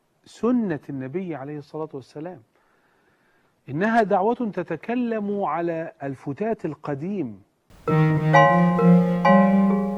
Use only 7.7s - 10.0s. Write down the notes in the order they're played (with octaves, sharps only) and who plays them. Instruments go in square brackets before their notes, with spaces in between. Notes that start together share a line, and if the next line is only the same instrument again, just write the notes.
[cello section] D#3 [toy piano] A#4
[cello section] D#3
[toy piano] C#5 F5 G#5 C6
[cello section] F3
[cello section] F3 [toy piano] A#4
[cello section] G3 [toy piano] C#5 F5 G#5 C6
[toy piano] G#4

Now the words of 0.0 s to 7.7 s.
سنة النبي عليه الصلاة والسلام. إنها دعوة تتكلم على الفتات القديم